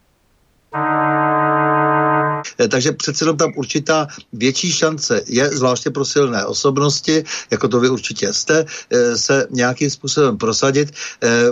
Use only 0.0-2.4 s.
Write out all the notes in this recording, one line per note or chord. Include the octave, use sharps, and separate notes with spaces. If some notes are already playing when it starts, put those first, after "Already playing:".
D3 D#4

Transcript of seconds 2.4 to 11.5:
e, takže přece jenom tam určitá větší šance je, zvláště pro silné osobnosti, jako to vy určitě jste, e, se nějakým způsobem prosadit,